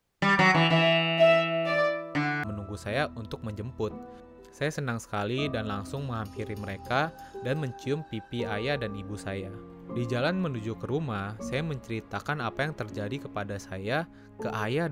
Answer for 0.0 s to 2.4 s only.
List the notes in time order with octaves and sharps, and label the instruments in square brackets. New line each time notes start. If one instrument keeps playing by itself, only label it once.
[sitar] G3
F#3
E3
[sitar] E3 [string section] E5
[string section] E5
D5
[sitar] D3